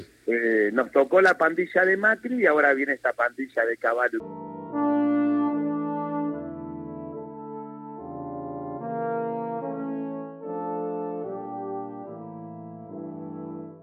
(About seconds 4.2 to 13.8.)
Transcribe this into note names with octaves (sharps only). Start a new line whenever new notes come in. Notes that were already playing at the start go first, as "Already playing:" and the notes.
Already playing: G2 E3 A3 E4 A#4
A#2 A3 D4
E3 A3 D4
E2 D3 A3 E4
D3 A3 E4 A4
E2 C#3 G3 D4 F4
C#3 E3 A#3
E3 A3 C#4
F3 A3 D4 A4
A#2 G3 D4 G4
A2 E3 A#3 E4
G2 E3 A3 E4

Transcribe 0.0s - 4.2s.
eh, nos tocó la pandilla de Macri y ahora viene esta pandilla de Caballo y